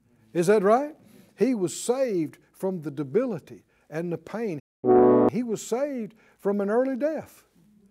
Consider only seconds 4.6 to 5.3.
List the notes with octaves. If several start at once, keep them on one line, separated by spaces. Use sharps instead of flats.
B2 A3 D4 F#4